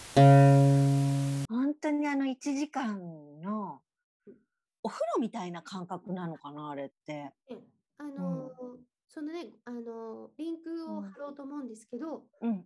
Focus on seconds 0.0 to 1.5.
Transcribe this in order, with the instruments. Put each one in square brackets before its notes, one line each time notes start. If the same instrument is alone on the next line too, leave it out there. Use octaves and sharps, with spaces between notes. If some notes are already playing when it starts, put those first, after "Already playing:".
[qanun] C#3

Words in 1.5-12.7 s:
本当にあの1時間の お風呂みたいな感覚なのかなあれって。であのーそのね、あのーリンクを貼ろうと思うんですけど、うん。